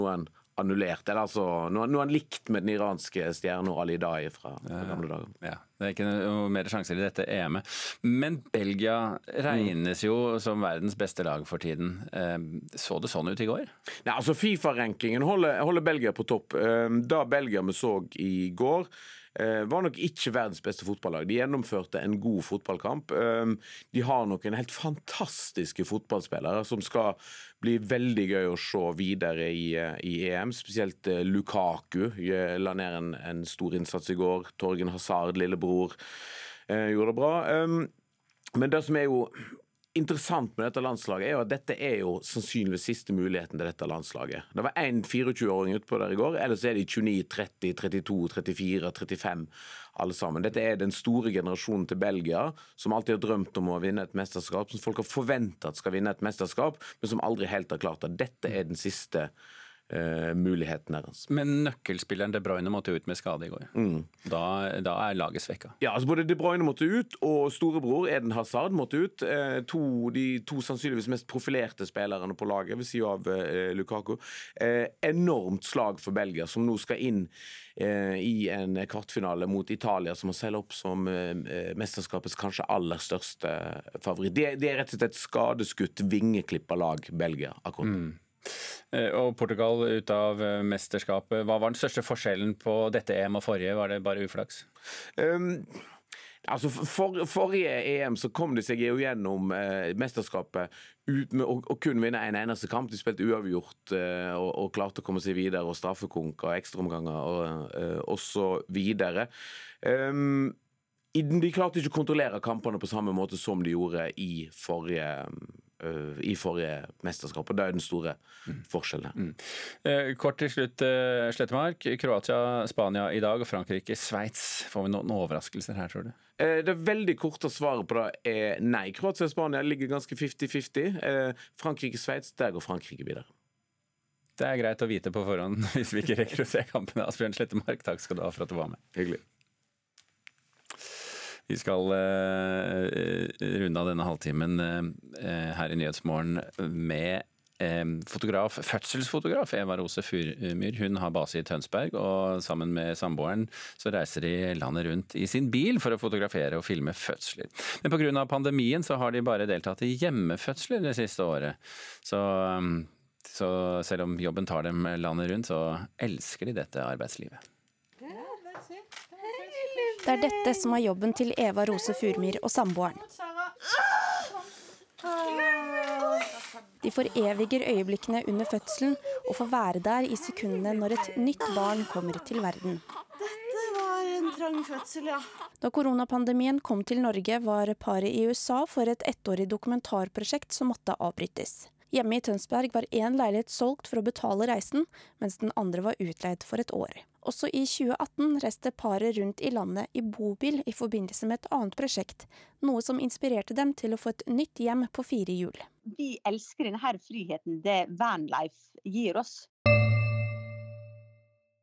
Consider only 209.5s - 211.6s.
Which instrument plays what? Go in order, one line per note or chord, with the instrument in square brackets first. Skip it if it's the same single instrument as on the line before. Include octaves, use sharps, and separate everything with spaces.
[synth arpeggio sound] A2 D5 C7 E7